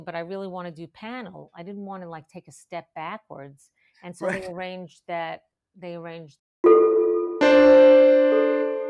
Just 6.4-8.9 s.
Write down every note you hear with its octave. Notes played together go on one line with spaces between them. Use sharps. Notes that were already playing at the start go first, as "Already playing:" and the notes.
F4 A4
D4 C5 D5
A4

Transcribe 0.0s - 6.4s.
but I really want to do panel. I didn't want to like take a step backwards." And so Right. they arranged that they arranged